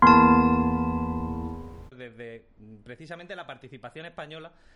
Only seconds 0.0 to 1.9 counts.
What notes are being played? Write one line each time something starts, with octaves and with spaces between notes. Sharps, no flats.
E2 A#3 B3 A5 B5 C6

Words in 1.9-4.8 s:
desde mm, precisamente la participación española